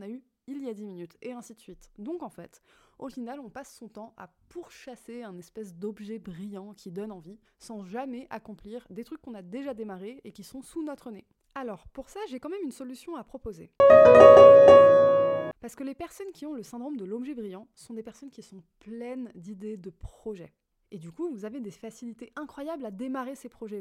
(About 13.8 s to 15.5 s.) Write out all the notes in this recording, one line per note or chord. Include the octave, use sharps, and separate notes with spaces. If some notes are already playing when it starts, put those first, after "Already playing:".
Already playing: C#5
D#5
B4
D#5
C#5
C#5
C#5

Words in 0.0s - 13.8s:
a eues il y a 10 minutes, et ainsi de suite. Donc en fait, au final, on passe son temps à pourchasser un espèce d'objet brillant qui donne envie, sans jamais accomplir des trucs qu'on a déjà démarrés et qui sont sous notre nez. Alors, pour ça, j'ai quand même une solution à proposer.